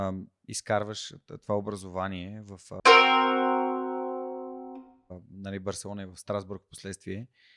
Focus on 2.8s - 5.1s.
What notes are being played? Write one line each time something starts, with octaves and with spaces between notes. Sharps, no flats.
C4 F#4 A#4